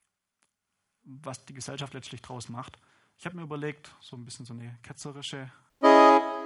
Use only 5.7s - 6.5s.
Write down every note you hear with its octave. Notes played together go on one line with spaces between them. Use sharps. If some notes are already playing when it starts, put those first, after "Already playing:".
C#4 E4 G#4 D#5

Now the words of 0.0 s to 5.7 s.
was die Gesellschaft letztlich draus macht. Ich habe mir überlegt, so ein bisschen so eine ketzerische